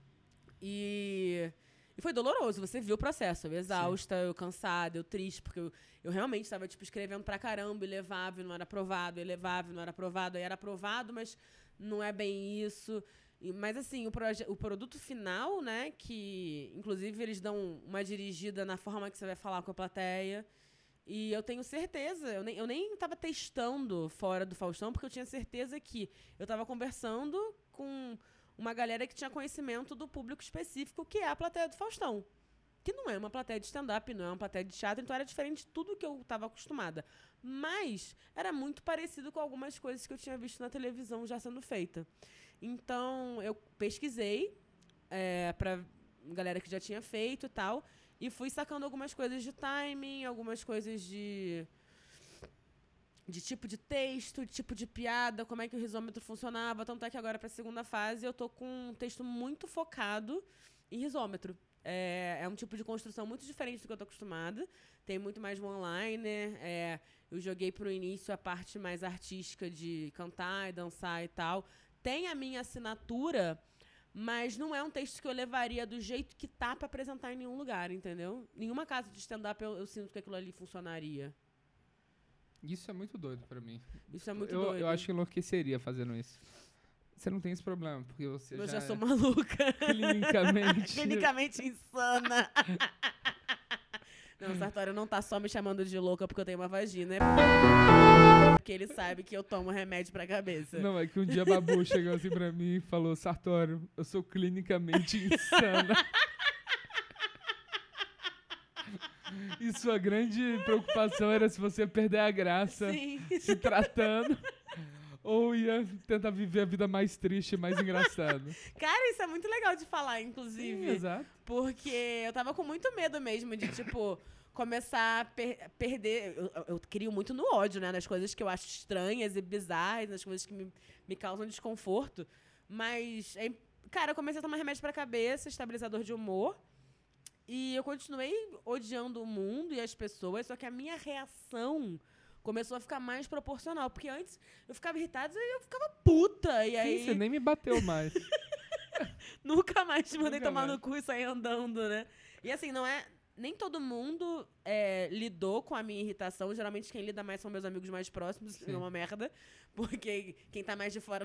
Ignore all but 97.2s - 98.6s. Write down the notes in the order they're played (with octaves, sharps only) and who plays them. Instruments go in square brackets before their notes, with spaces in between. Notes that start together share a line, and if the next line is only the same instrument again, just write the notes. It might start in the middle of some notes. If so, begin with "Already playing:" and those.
Already playing: [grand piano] E2
[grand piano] D4 [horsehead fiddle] B4
[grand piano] B2
[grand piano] E3 [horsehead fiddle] A4
[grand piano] E3
D4